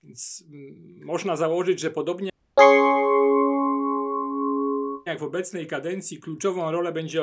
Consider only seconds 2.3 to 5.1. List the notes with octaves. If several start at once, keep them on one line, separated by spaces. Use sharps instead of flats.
C#4 G#4 C6 C#6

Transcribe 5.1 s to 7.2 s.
jak w obecnej kadencji, kluczową rolę będzie